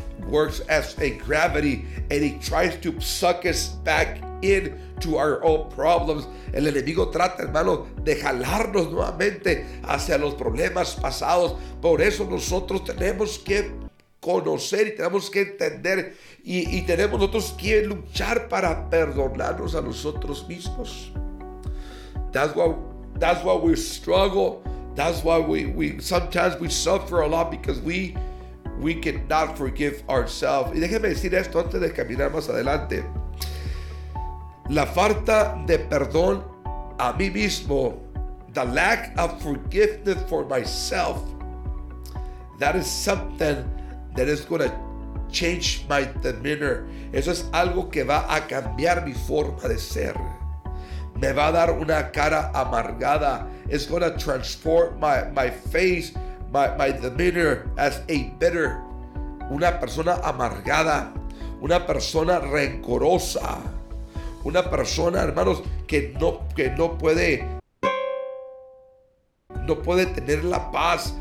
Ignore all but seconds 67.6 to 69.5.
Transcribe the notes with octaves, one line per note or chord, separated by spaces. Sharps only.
C5 C#5 G5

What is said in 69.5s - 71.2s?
no puede tener la paz.